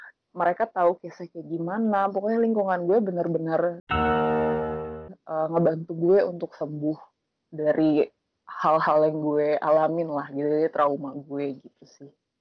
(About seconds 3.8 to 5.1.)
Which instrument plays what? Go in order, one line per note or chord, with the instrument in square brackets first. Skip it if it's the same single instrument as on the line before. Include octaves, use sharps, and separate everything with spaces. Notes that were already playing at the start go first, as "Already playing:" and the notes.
[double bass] D#2 [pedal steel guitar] A#4 F#5 E6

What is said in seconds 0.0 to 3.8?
mereka tahu kisah kayak gimana pokoknya lingkungan gue bener-bener